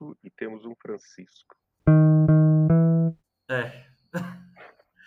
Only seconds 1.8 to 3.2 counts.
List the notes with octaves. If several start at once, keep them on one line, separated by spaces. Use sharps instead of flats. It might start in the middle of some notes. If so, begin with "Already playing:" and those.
D#3
D#3
E3